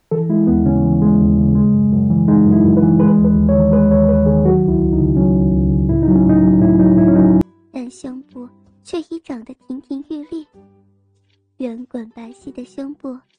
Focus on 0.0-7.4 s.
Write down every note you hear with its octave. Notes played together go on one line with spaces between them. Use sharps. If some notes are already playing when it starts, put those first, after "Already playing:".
E3 A4
G#3 E4
D#2 B3
C#3 C#4
E3
G#3
D#2
C#3
G#3
F#2
F#2
E3
G#3 D#4
F#2
E4
F#2
B4
E3
G#3 B4
D#2
B4
D#2
C#5
D#3
G#3 B4
D#2 C#5
D#2 B4
D#3 G#4
F#3 F#4
C#2 E4
C#2
D#4
C#3
F#3 C#4
C#2
C#2
C#3
A2 E4
D#4
F#3
C#4
A2 D#4
F#3
A2 E4
F#3 D#4
A2 E4
C#4
F#3 D#4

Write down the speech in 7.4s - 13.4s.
但胸部却已长得亭亭玉立，圆滚白皙的胸部